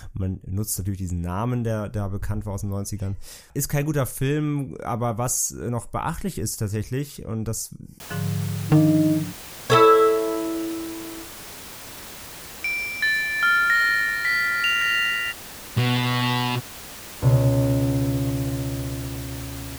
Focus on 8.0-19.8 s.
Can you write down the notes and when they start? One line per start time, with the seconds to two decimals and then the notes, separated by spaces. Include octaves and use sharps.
8.10 G#2 D3 F3
8.72 D#3 F3 D4 D#4
9.70 E4 A4 C#5
12.64 D7
13.02 A6
13.43 F6
13.70 A#6
14.25 B6
14.64 F7
14.82 A#6
15.78 B2
17.22 C#2 B2